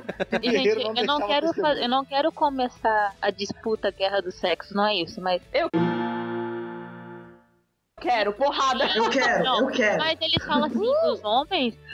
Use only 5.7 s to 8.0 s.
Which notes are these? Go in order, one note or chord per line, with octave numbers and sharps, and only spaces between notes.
A#2 F3